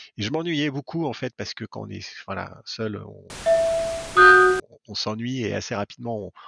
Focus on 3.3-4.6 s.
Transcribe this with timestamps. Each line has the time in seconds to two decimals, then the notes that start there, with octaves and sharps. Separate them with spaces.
3.46 E5
4.17 F#4 D#6 F#6 G6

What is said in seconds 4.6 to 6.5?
on, s'ennuie et assez rapidement